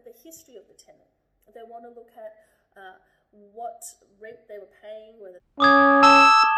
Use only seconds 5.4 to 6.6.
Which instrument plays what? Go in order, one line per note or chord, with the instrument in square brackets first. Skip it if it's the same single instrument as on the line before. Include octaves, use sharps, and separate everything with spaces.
[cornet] C#4 [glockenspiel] D6 D#6 G#6
[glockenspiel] A5 E7 G7 [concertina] E6